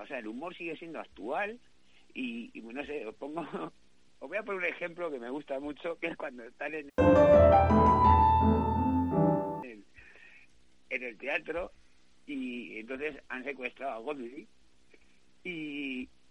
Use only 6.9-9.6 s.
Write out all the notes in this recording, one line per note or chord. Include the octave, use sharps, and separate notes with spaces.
G2 D3 F3 C5
D5
E1 E5
G5
E2 B2 A3 B5
B5
E1 A5
E2 B2 A3
F2
E3 G3 D4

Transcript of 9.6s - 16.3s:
el, en el teatro y entonces han secuestrado a Godley y,